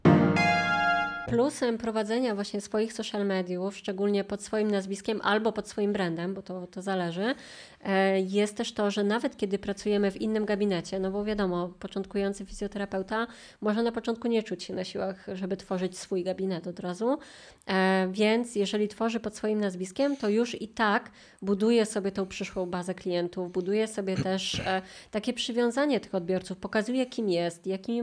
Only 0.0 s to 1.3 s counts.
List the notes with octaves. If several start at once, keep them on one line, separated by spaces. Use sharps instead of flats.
G2 A#2 D#3 F3
F5 G#5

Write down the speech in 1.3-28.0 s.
Plusem prowadzenia właśnie swoich social mediów, szczególnie pod swoim nazwiskiem albo pod swoim brandem, bo to, to zależy, e, jest też to, że nawet kiedy pracujemy w innym gabinecie, no bo wiadomo, początkujący fizjoterapeuta może na początku nie czuć się na siłach, żeby tworzyć swój gabinet od razu, e, więc jeżeli tworzy pod swoim nazwiskiem, to już i tak tak buduje sobie tą przyszłą bazę klientów, buduje sobie też e, takie przywiązanie tych odbiorców, pokazuje kim jest, jakimi